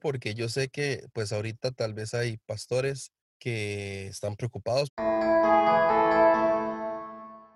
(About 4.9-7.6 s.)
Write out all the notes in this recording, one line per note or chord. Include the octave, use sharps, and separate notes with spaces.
A2
E4
A3 G#4
E3
A2 A4
E4
A3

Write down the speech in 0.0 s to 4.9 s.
porque yo sé que pues ahorita tal vez hay pastores que están preocupados